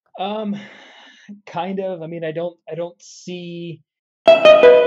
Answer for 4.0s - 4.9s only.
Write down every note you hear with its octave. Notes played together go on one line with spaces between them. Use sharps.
E5
D#5
B4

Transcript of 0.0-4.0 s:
Um, kind of. I mean, I don't I don't see